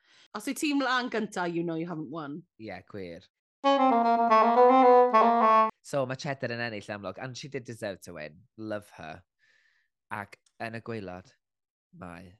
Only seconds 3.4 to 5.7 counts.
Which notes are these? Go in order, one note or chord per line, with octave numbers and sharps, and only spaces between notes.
C#4
C4
A#3
A#3
A#3
A3
A#3
B3
C4
B3
A3
A#3
A3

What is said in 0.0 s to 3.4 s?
Os yw tîm lan gynta, you know you haven't won. Ie, Yeah, gwir.